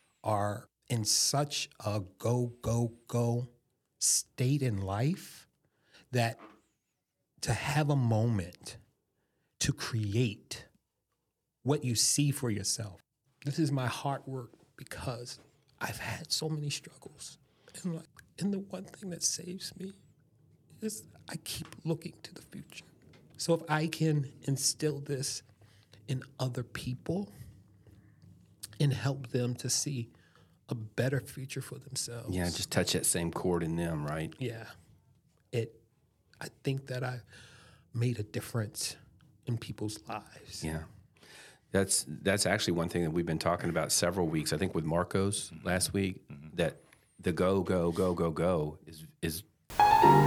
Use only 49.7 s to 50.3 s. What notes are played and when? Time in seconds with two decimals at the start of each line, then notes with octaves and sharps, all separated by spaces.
49.80 G#5
49.91 A5
50.02 D3 G3 A#3 A#5